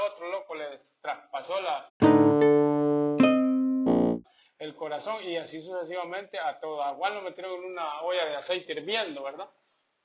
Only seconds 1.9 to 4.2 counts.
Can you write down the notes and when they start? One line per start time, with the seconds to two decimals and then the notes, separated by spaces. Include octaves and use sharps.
2.02 A2 D3 D#4 B4
2.41 A4
3.20 C4 D#5
3.86 A#1